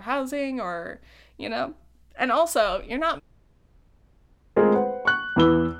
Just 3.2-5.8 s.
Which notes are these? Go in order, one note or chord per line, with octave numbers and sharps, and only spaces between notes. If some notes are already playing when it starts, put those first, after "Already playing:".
G#3 A3 C4 F4 G#4 A#4
B4 C5 F#5
C#6 F#6
E2 E3 B4 E6 G7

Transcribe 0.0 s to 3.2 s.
housing or you know. And also, you're not